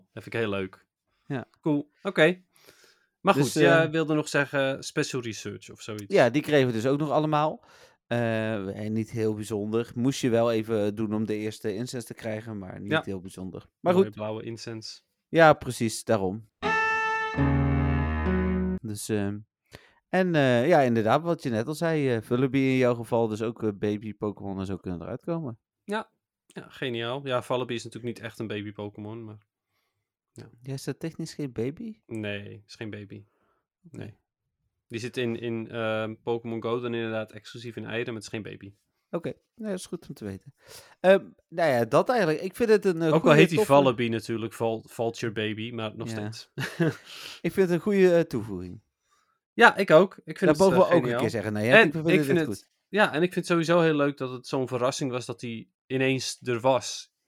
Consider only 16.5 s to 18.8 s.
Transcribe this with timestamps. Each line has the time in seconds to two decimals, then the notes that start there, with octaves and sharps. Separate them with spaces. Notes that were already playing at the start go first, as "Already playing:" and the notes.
16.63 A4
17.38 D#2 C#3
18.26 F#3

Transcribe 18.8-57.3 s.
Dus, ehm, en eh, ja, inderdaad, wat je net al zei, eh Vullaby in jouw geval, dus ook eh, baby Pokémon en zo kunnen eruit komen. Ja, geniaal. Ja, Vallaby is natuurlijk niet echt een baby Pokémon, maar Ja, is dat technisch geen baby? nee, is geen baby. Nee. Die zit in, in ehm, Pokémon Go dan inderdaad exclusief in eieren, maar het is geen baby. Oké, nee, dat is goed om te weten. Ehm, nou ja, dat eigenlijk. Ik vind het een eh, Ook al heet die toffe- Vallaby natuurlijk Val Vulture Baby, maar nog Ja. steeds. Ik vind het een goede eh, toevoeging. Ja, ik ook. Ik vind Dat mogen het we eh, ook een keer zeggen. Nee, En ik vind, ik het vind echt het- goed. Ja, en ik vind het sowieso heel leuk dat het zo'n verrassing was dat hij ineens er was.